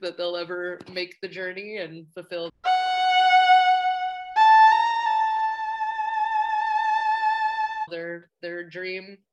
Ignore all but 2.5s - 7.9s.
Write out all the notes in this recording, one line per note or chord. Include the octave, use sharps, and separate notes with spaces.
F#5
A5
A#5
A5
A5